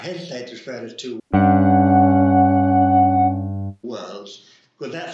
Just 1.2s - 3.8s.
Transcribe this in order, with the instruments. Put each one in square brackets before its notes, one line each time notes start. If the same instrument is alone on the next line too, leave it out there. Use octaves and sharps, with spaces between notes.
[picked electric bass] G2 [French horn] C#4 [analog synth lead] F#5